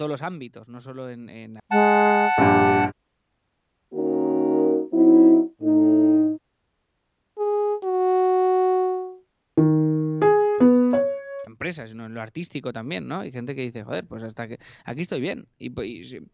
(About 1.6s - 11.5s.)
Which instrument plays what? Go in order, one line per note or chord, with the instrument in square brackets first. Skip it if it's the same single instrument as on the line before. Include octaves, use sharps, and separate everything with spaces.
[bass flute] G#3 [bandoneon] F#5 A5
[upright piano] A#1 G2 [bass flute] G4
[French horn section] D#3 A#3 C#4 D#4 F#4 A#4
F#3 C4 D#4 E4
A2 D#4
[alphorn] G#4
F#4
[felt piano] D#3
G#4
B3
C#5